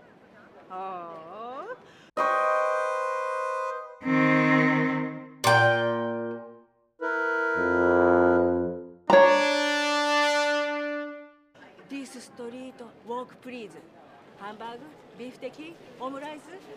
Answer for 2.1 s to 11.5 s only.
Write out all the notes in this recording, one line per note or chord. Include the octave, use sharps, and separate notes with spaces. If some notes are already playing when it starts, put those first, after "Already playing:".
B4 C5 D#5 G5 C#6
D#3 C4
A#2 G5
E4 A#4 B4
F2
D4 C#5 A#5